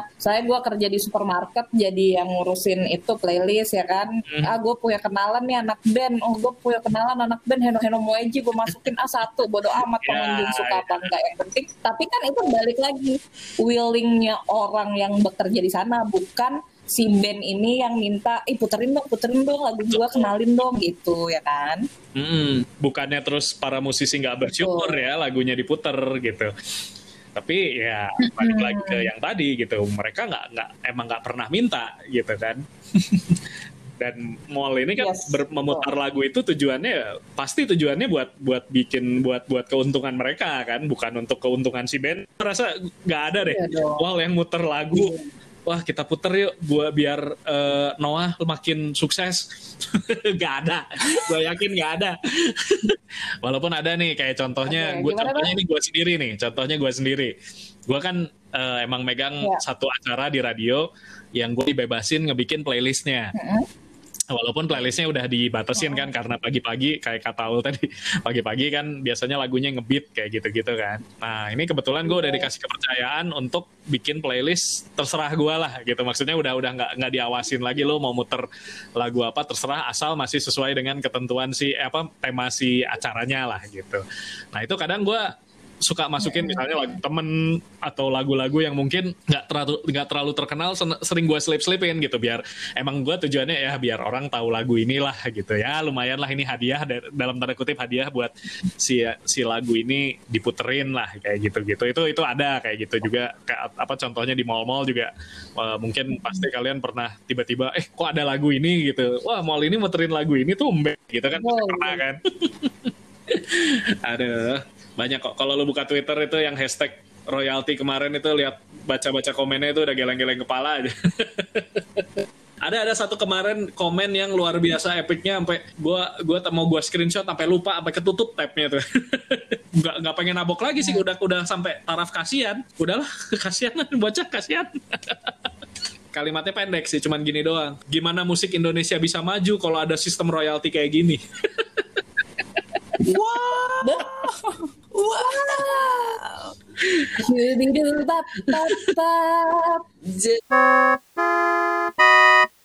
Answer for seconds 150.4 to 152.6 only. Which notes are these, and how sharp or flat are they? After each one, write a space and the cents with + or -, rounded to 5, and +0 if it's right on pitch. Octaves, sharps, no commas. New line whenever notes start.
C4 -20 C#5 +0
F4 -25 G#4 +0
F#4 +0 D#5 -5 B5 +0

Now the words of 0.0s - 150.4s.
saya gua kerja di supermarket jadi yang ngurusin itu playlist ya kan. Hmm. Ah gue punya kenalan nih anak band. Oh gue punya kenalan anak band Heno Heno Moeji gue masukin A1 bodo amat Ya, pengunjung suka ya. apa enggak yang penting. Tapi kan itu balik lagi willingnya orang yang bekerja di sana bukan si band ini yang minta, ih puterin dong, puterin dong lagu gua kenalin dong gitu ya kan. Mm-mm. bukannya terus para musisi nggak bersyukur Betul. ya lagunya diputer gitu. Tapi ya balik lagi ke yang tadi gitu. Mereka nggak nggak emang nggak pernah minta gitu kan. Dan mall ini kan Yes, ber- memutar lagu itu tujuannya pasti tujuannya buat buat bikin buat buat keuntungan mereka kan bukan untuk keuntungan si band. Rasa nggak ada deh. Iya mall yang muter lagu wah kita puter yuk. Buat biar eh, Noah makin sukses. Nggak ada. Gue yakin nggak ada. Walaupun ada nih kayak contohnya Oke, gue contohnya ini gue sendiri nih. Contohnya gue sendiri. Gue kan eh, emang megang Ya. satu acara di radio yang gue dibebasin ngebikin playlistnya Walaupun playlistnya udah dibatasin kan karena pagi-pagi kayak kata Ul tadi pagi-pagi kan biasanya lagunya ngebeat kayak gitu-gitu kan. Nah ini kebetulan gue udah dikasih kepercayaan untuk bikin playlist terserah gue lah gitu. Maksudnya udah udah nggak nggak diawasin lagi lo mau muter lagu apa terserah asal masih sesuai dengan ketentuan si eh, apa tema si acaranya lah gitu. Nah itu kadang gue suka masukin misalnya lagu temen atau lagu-lagu yang mungkin nggak terlalu nggak terlalu terkenal sering gue slip slipin gitu. Biar emang gue tujuannya ya biar orang tahu lagu inilah gitu ya. Lumayan lah ini hadiah da- dalam tanda kutip hadiah buat si si lagu ini diputerin lah kayak gitu gitu itu itu ada kayak gitu juga. Kayak apa contohnya di mall-mall juga. Eh, mungkin pasti kalian pernah tiba-tiba eh kok ada lagu ini? gitu. Wah mall ini muterin lagu ini tuh gitu kan. Wow. pernah kan? Aduh, banyak kok. Kalau lu buka Twitter itu yang hashtag royalty kemarin itu lihat baca-baca komennya itu udah geleng-geleng kepala aja. ada ada satu kemarin komen yang luar biasa epicnya sampai gua gua mau gua screenshot sampai lupa sampai ketutup tabnya tuh. nggak nggak pengen nabok lagi sih udah udah sampai taraf kasihan. Udahlah kasihan bocah kasihan. Kalimatnya pendek sih, cuman gini doang. Gimana musik Indonesia bisa maju kalau ada sistem royalti kayak gini? Jubidu bap bap bap.